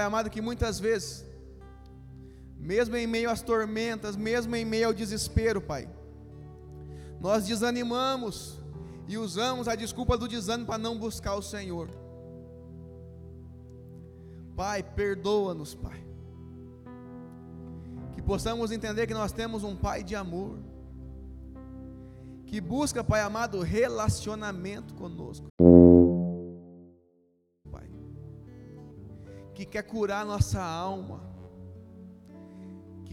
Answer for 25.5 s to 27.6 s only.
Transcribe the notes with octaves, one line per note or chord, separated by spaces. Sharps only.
F2